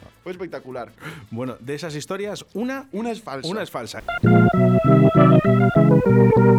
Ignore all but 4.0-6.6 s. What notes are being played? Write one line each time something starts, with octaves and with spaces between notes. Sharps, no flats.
F5
A#2 F3 G#3 F5
B2 F#3 E5
C3 D#3 G3
C3 D#3 F#3 D5
D#5
B2 G3 E5
F5
C#3 E3 G#3 E5
B4
B2 G3 A#4
A4
B2 G3 A#4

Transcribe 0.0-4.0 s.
Fue espectacular. Bueno, de esas historias, una. Una es falsa. Una es falsa.